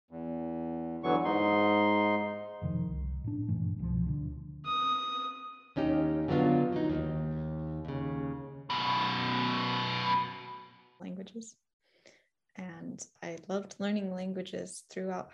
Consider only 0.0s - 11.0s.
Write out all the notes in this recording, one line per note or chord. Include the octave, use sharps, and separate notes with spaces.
E2
E2 D3 E3 F#3 B3 C#6
G#2 D#4 C6
F1 C3 D#3 F3
C2
A2 D4
G2 A#2 E3 A3
C2 B2 D3 F3
D2 D3
D#6
D#2 C#4 D#4 G4
D3 F#3 B3 F4
F#3 D#4
D#2
D#2 C#3
F#2 B2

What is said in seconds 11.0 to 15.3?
languages. And I loved learning languages throughout